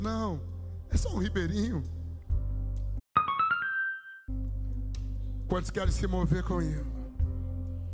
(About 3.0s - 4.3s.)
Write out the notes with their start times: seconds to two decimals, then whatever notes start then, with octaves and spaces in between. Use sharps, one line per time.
3.17 D#6
3.28 C#6
3.39 E6
3.51 F6
3.62 G6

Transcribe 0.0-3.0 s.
Não, é só um ribeirinho.